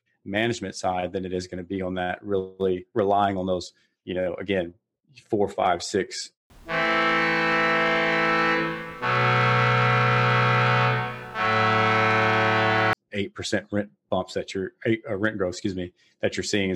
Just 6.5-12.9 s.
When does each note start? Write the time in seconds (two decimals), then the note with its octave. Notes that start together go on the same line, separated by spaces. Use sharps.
6.67 E3 A3 C4
9.01 B2 F#3 A3
11.34 A2 F#3 A3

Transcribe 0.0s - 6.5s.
management side than it is going to be on that really relying on those, you know, again, four, five, six,